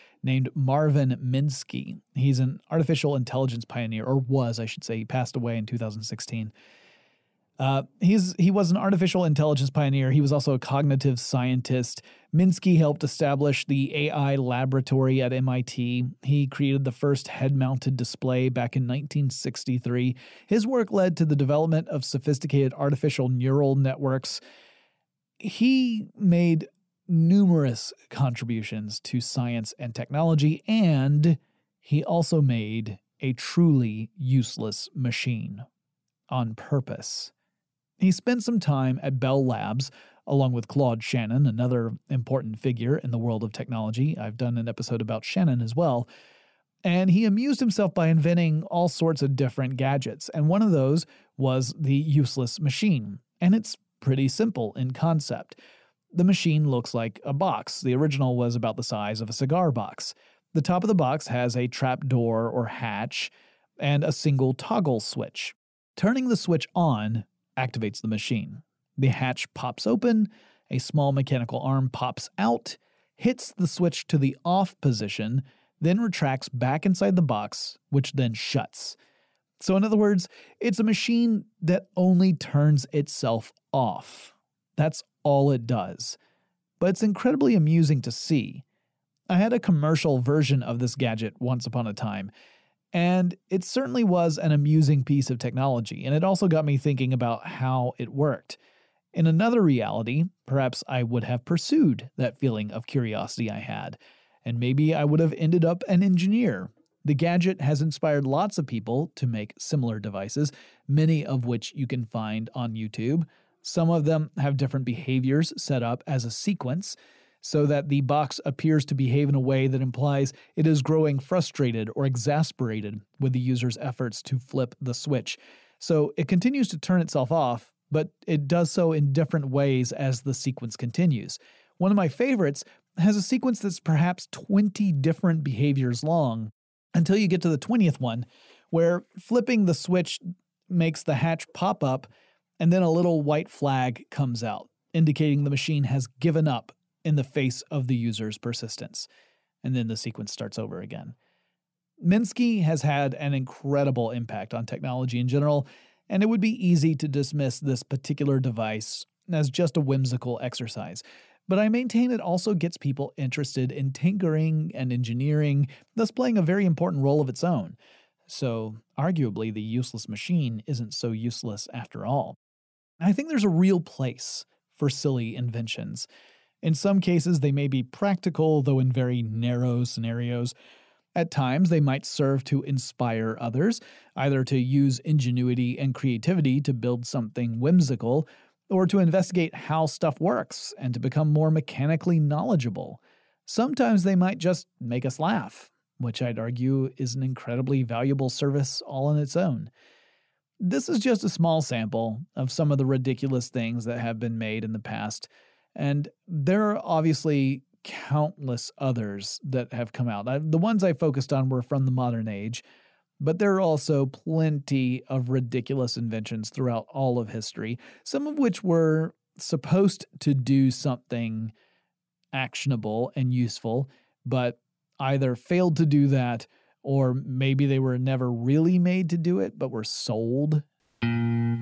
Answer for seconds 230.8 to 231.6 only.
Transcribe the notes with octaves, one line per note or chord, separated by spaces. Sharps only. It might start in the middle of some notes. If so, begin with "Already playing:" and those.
A#2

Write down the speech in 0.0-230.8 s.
named Marvin Minsky. He's an artificial intelligence pioneer, or was, I should say. He passed away in 2016. Uh, he's he was an artificial intelligence pioneer. He was also a cognitive scientist. Minsky helped establish the AI laboratory at MIT. He created the first head-mounted display back in 1963. His work led to the development of sophisticated artificial neural networks. He made numerous contributions to science and technology, and he also made a truly useless machine on purpose. He spent some time at Bell Labs, along with Claude Shannon, another important figure in the world of technology. I've done an episode about Shannon as well. And he amused himself by inventing all sorts of different gadgets. And one of those was the useless machine. And it's pretty simple in concept. The machine looks like a box. The original was about the size of a cigar box. The top of the box has a trap door or hatch and a single toggle switch. Turning the switch on activates the machine. The hatch pops open, a small mechanical arm pops out, hits the switch to the off position, then retracts back inside the box, which then shuts. So, in other words, it's a machine that only turns itself off. That's all it does. But it's incredibly amusing to see. I had a commercial version of this gadget once upon a time, and it certainly was an amusing piece of technology, and it also got me thinking about how it worked. In another reality, perhaps I would have pursued that feeling of curiosity I had, and maybe I would have ended up an engineer. The gadget has inspired lots of people to make similar devices, many of which you can find on YouTube. Some of them have different behaviors set up as a sequence so that the box appears to behave in a way that implies it is growing frustrated or exasperated with the user's efforts to flip the switch. So it continues to turn itself off, but it does so in different ways as the sequence continues. One of my favorites has a sequence that's perhaps 20 different behaviors long until you get to the 20th one, where flipping the switch makes the hatch pop up and then a little white flag comes out, indicating the machine has given up in the face of the user's persistence. And then the sequence starts over again. Minsky has had an incredible impact on technology in general, and it would be easy to dismiss this particular device as just a whimsical exercise. But I maintain it also gets people interested in tinkering and engineering, thus playing a very important role of its own. So, arguably, the useless machine isn't so useless after all. I think there's a real place for silly inventions. In some cases, they may be practical, though in very narrow scenarios. At times, they might serve to inspire others, either to use ingenuity and creativity to build something whimsical, or to investigate how stuff works and to become more mechanically knowledgeable. Sometimes they might just make us laugh, which I'd argue is an incredibly valuable service all on its own. This is just a small sample of some of the ridiculous things that have been made in the past, and there are obviously countless others that have come out. the ones I focused on were from the modern age, but there are also plenty of ridiculous inventions throughout all of history, some of which were supposed to do something actionable and useful, but either failed to do that or maybe they were never really made to do it, but were sold